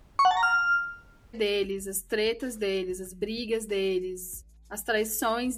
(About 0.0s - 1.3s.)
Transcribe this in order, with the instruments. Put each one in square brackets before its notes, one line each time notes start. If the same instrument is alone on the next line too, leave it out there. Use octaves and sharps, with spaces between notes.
[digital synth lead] C#6
F#5
A5
A#5
F6